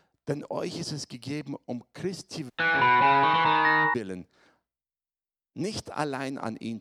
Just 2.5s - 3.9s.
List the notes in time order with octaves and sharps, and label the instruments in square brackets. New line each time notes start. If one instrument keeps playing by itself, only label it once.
[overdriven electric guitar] E3 [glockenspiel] F#6
[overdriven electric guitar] C#3
[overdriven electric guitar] B2 [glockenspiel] B5
[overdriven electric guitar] C#3 [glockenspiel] G#5
[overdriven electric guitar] D#3 [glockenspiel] C#6
[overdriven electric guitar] E3
[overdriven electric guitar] D#3 [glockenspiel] A#5
[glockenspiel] A#6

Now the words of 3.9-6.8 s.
willen, nicht allein an ihn